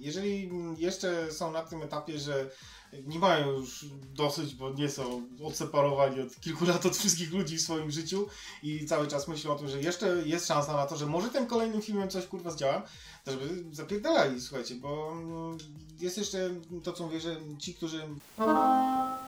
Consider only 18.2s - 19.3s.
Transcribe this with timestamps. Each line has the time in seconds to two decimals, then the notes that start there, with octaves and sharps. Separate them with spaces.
18.39 A3
18.46 D#4
18.54 C4